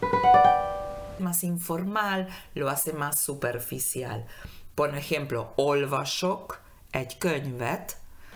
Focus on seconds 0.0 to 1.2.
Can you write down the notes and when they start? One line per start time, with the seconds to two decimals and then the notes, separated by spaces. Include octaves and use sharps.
0.02 B4
0.13 B4
0.23 F#5
0.34 D5
0.44 G5